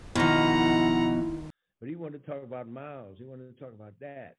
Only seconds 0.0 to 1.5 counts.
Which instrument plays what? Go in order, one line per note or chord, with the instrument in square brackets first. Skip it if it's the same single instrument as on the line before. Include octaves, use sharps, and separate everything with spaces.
[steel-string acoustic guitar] B2 F3 [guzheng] D#3 F4 [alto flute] E4 [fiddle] F#5 A#5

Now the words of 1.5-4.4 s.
But he wanted to talk about Miles. He wanted to talk about that.